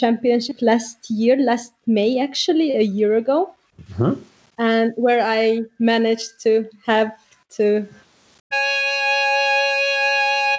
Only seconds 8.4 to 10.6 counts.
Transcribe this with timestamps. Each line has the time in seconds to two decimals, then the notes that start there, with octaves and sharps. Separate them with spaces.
8.51 C#5 G#5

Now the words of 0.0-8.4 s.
Championship last year, last May, actually, a year ago, Mhm. And where I managed to have to